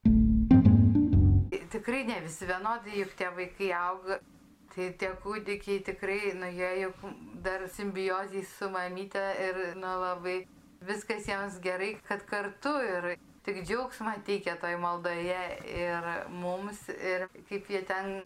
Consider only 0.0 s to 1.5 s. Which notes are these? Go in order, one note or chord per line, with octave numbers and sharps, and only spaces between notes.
D1 A1 A3
G#2 B2 F3 C4
F2 G#2 G#3 A#3
D4
F#1 C#2 F#2 B2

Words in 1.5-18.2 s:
tikrai ne visi vienodai, juk tie vaikai auga. Tai tie kūdikiai tikrai, nu jie juk dar simbiozijai su mamyte ir, nu labai viskas jiems gerai, kad kartu ir tik džiaugsmą teikia toj maldoje ir mums, ir kaip jie ten